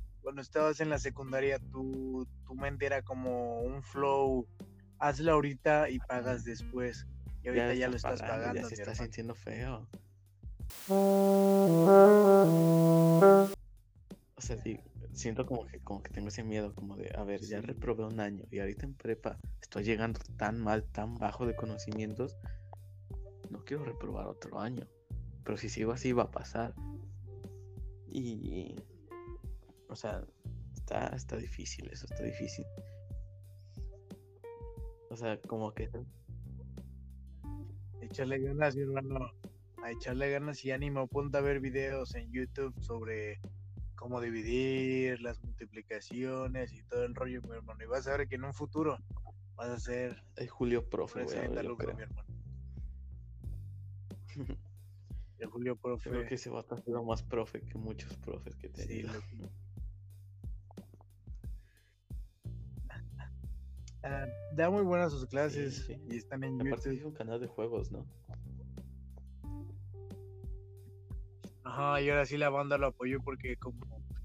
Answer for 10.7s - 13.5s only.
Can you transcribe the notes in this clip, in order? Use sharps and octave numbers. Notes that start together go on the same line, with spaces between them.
G3
E3
G3
G#3
G3
E3
G3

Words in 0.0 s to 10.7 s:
cuando estabas en la secundaria, tu, tu mente era como un flow, hazla ahorita y pagas después. Y ahorita ya, lo estás pagando. ya se está hermano. sintiendo feo.